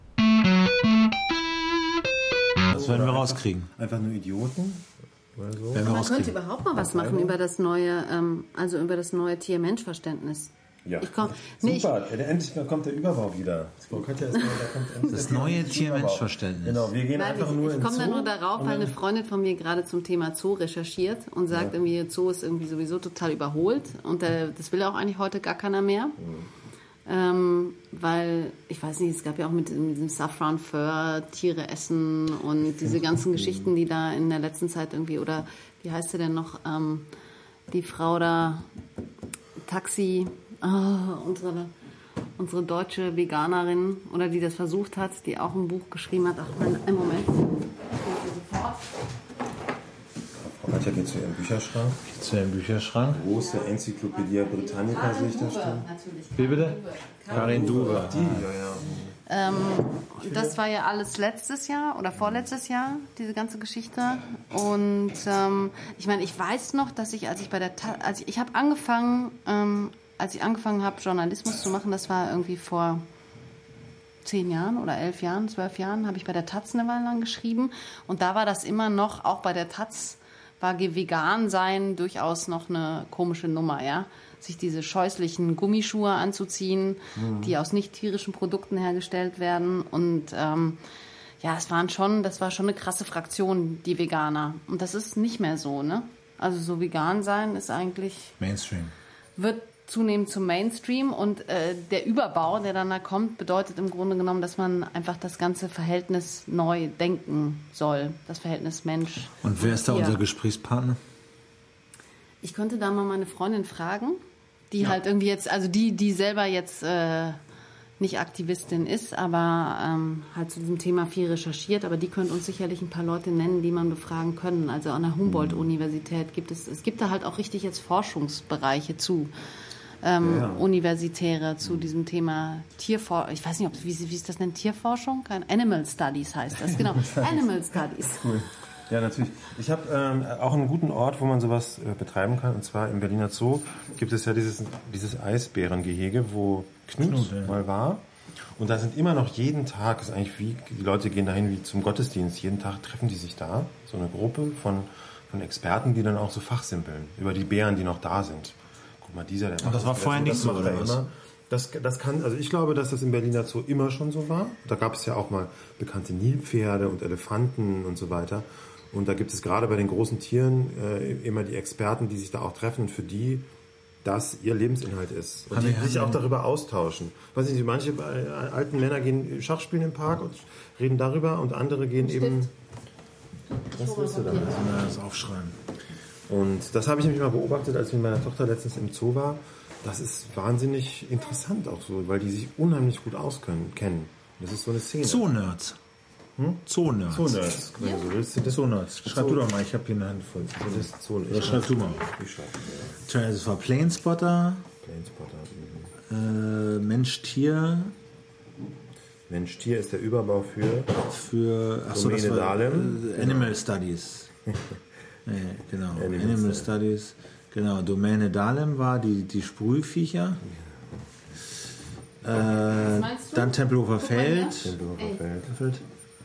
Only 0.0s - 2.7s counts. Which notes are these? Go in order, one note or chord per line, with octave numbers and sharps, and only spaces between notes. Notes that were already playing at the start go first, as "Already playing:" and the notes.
A3
F#3
B4
A3
G5
E4
C5
B4
F#2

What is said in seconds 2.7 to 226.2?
Das werden wir rauskriegen. Einfach, nur Idioten. Oder so. Man könnte überhaupt mal was machen über das neue, ähm, also über das neue Tier-Mensch-Verständnis. Ja, ich komm, nee, super. Ich, endlich kommt der Überbau wieder. Das, das neue Tier-Mensch-Verständnis. Genau, wir gehen Nein, einfach ich, nur Ich komme da nur darauf, weil eine Freundin von mir gerade zum Thema Zoo recherchiert und sagt, ja. irgendwie Zoo ist irgendwie sowieso total überholt und äh, das will auch eigentlich heute gar keiner mehr. Mhm. Ähm, weil, ich weiß nicht, es gab ja auch mit, mit diesem Saffron Fur, Tiere essen und diese ganzen Geschichten, die da in der letzten Zeit irgendwie, oder wie heißt sie denn noch, ähm, die Frau da, Taxi, oh, unsere, unsere deutsche Veganerin oder die das versucht hat, die auch ein Buch geschrieben hat. Ach, einen Moment. Frau Katja geht zu ihrem Bücherschrank. Zu ihrem Bücherschrank. Große Enzyklopädie Britannica sehe ich da stehen. Wie bitte? Karin Duwe. Die, ja, ja. Ähm, das war ja alles letztes Jahr oder vorletztes Jahr, diese ganze Geschichte. Und ähm, ich meine, ich weiß noch, dass ich, als ich bei der, Ta als ich, ich habe angefangen, ähm, als ich angefangen habe, Journalismus zu machen, das war irgendwie vor zehn Jahren oder elf Jahren, zwölf Jahren, habe ich bei der Taz eine Weile lang geschrieben. Und da war das immer noch, auch bei der Taz war vegan sein durchaus noch eine komische Nummer, ja. Sich diese scheußlichen Gummischuhe anzuziehen, mhm. die aus nicht tierischen Produkten hergestellt werden. Und ähm, ja, es waren schon, das war schon eine krasse Fraktion, die Veganer. Und das ist nicht mehr so, ne? Also so vegan sein ist eigentlich. Mainstream. Wird zunehmend zum Mainstream und äh, der Überbau, der dann da kommt, bedeutet im Grunde genommen, dass man einfach das ganze Verhältnis neu denken soll, das Verhältnis Mensch. Und wer ist da unser Gesprächspartner? Ich könnte da mal meine Freundin fragen, die ja. halt irgendwie jetzt, also die, die selber jetzt äh, nicht Aktivistin ist, aber ähm, halt zu diesem Thema viel recherchiert, aber die könnte uns sicherlich ein paar Leute nennen, die man befragen können. Also an der Humboldt-Universität gibt es, es gibt da halt auch richtig jetzt Forschungsbereiche zu ähm, ja. Universitäre zu diesem Thema Tierforschung. Ich weiß nicht, ob, wie, wie ist das denn? Tierforschung? Kein Animal Studies heißt das, genau. Animal Studies. Cool. Ja, natürlich. Ich habe ähm, auch einen guten Ort, wo man sowas äh, betreiben kann. Und zwar im Berliner Zoo gibt es ja dieses, dieses Eisbärengehege, wo Knut, Knut mal war. Und da sind immer noch jeden Tag, ist eigentlich wie, die Leute gehen dahin wie zum Gottesdienst. Jeden Tag treffen die sich da. So eine Gruppe von, von Experten, die dann auch so fachsimpeln über die Bären, die noch da sind guck mal, dieser, der macht das war das, vorher nicht so, oder immer. Das, das kann, also ich glaube, dass das im Berliner Zoo immer schon so war. Da gab es ja auch mal bekannte Nilpferde und Elefanten und so weiter. Und da gibt es gerade bei den großen Tieren äh, immer die Experten, die sich da auch treffen und für die das ihr Lebensinhalt ist. Und haben die sich auch darüber austauschen. Weiß nicht, manche äh, alten Männer gehen Schachspielen im Park und reden darüber und andere gehen eben. Was willst du da? Das aufschreiben. Und das habe ich nämlich mal beobachtet, als ich mit meiner Tochter letztens im Zoo war. Das ist wahnsinnig interessant auch so, weil die sich unheimlich gut auskennen, kennen. Das ist so eine Szene. Zoo-Nerds. Hm? Zoo-Nerds. Zoo-Nerds, wenn ja. du so willst. Zoo-Nerds. Schreib du doch mal, ich habe hier eine Hand voll. Das ist Zoo Oder schreib du mal. Ich schreibe. Tja, es war Planespotter. Planespotter. Äh, Mensch-Tier. Mensch-Tier ist der Überbau für, für achso, Domäne das war. Äh, Animal Studies. Ja, genau. Animal, Animal Studies. Genau. Domäne Dahlem war die, die Sprühviecher. Äh, dann Tempelhofer Feld. Tempelhofer Feld.